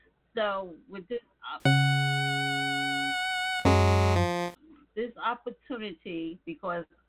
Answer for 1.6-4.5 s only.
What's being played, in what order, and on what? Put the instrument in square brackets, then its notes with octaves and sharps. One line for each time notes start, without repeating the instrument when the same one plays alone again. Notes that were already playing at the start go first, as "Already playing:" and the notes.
[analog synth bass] C#3 [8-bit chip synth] F#5
[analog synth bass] F#2 [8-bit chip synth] F#3 G#3
[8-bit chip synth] F3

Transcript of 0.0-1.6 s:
So with this